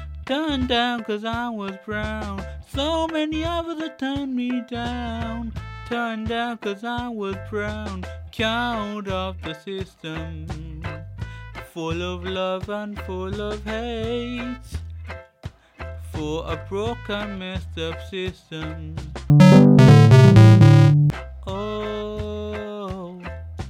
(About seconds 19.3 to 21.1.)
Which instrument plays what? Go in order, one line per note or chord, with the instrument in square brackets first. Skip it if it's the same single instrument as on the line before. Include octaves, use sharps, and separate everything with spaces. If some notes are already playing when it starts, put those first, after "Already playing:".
Already playing: [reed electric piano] D3
[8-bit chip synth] F#3
[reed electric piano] G3 B3
[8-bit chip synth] C3
[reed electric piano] A2 [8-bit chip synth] D3
[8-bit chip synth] C3
[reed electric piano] E3 G3
[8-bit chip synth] A2
[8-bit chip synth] A2 [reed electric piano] D3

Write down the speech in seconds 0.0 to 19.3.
turned down 'cause I was brown. So many others have turned me down, turned down 'cause I was brown. Count of the system, full of love and full of hate for a broken, messed up system.